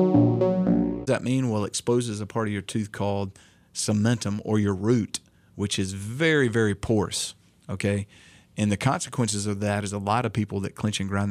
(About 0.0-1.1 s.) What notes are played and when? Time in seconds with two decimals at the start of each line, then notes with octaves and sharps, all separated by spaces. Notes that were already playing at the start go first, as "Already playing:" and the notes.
Already playing: D#3 F#3
0.14 A#1
0.41 F#3
0.67 A#1